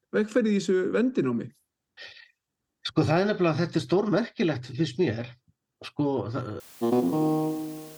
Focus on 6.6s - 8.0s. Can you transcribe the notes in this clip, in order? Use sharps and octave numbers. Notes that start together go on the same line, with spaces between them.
A#2
B2
F2
D#3